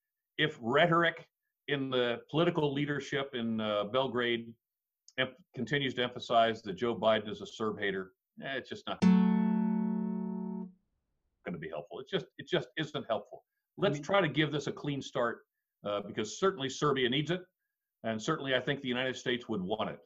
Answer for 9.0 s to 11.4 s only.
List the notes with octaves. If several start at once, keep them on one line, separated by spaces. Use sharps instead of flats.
F#3 A3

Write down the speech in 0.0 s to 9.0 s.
if rhetoric in the political leadership in uh, Belgrade em- continues to emphasize that Joe Biden is a Serb hater, eh, it's just not